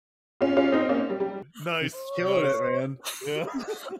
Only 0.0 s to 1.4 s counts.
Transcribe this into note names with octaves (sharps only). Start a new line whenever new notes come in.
C#4 F4
C#4 F4
C4 D#4
A#3 C#4
G3
G3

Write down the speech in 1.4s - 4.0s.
it. Nice. Killed it, man. Yeah.